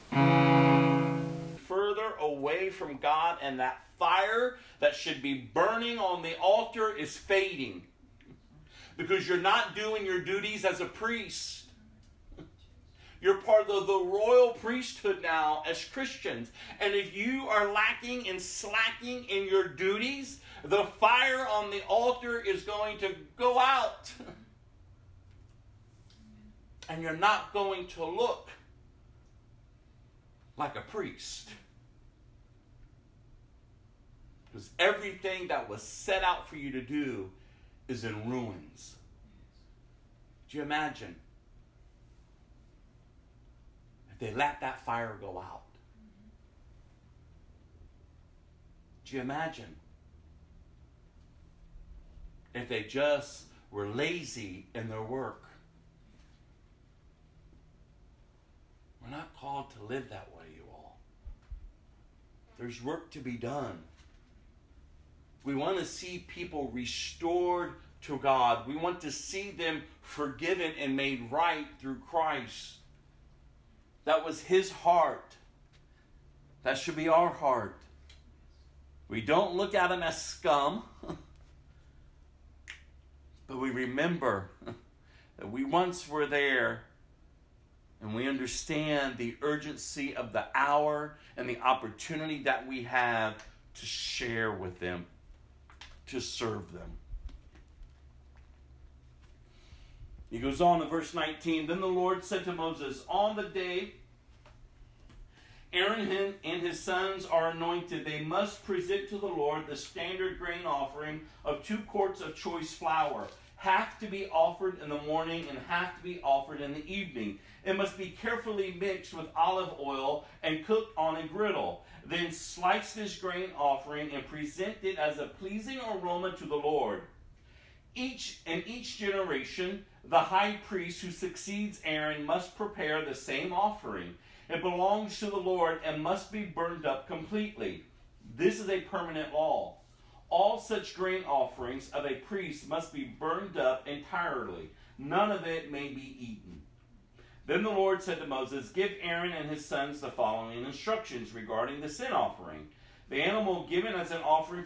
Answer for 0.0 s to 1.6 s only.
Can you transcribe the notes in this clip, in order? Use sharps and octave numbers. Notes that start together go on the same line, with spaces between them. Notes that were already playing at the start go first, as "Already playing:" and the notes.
C#3 E3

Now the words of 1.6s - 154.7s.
further away from God, and that fire that should be burning on the altar is fading because you're not doing your duties as a priest. You're part of the royal priesthood now as Christians. And if you are lacking and slacking in your duties, the fire on the altar is going to go out. And you're not going to look like a priest. Because everything that was set out for you to do is in ruins. Do you imagine? if they let that fire go out. Do you imagine? If they just were lazy in their work. We're not called to live that way, you all. There's work to be done. We want to see people restored to God. We want to see them forgiven and made right through Christ. That was his heart. That should be our heart. We don't look at him as scum, but we remember that we once were there and we understand the urgency of the hour and the opportunity that we have to share with them, to serve them. He goes on in verse 19 Then the Lord said to Moses, On the day Aaron and his sons are anointed, they must present to the Lord the standard grain offering of two quarts of choice flour, half to be offered in the morning and half to be offered in the evening. It must be carefully mixed with olive oil and cooked on a griddle. Then slice this grain offering and present it as a pleasing aroma to the Lord. Each in each generation, the high priest who succeeds Aaron must prepare the same offering. It belongs to the Lord and must be burned up completely. This is a permanent law. All such grain offerings of a priest must be burned up entirely. None of it may be eaten. Then the Lord said to Moses, Give Aaron and his sons the following instructions regarding the sin offering. The animal given as an offering